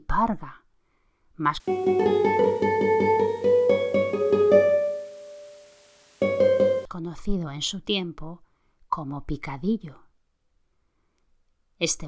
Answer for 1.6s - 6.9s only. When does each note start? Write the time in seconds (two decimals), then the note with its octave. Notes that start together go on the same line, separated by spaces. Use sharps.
1.67 F#4
1.86 F#4
1.99 A4
2.06 G#4
2.24 A4
2.39 B4
2.44 A#4
2.62 A4
2.81 A4
3.00 A4
3.19 A#4
3.44 B4
3.69 C#5
3.94 C#5
4.13 G#4
4.32 G#4
4.51 D5
6.22 C#5
6.40 C5
6.60 C5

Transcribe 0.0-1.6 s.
Parga, más